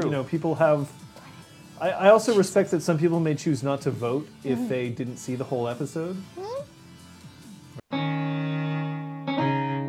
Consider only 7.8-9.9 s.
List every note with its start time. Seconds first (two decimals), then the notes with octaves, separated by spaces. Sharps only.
7.92 D#3 C#4
9.28 C#4
9.38 C#3 D#4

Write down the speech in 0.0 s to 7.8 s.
you know, people have. I, I also respect that some people may choose not to vote if mm-hmm. they didn't see the whole episode. Mm-hmm.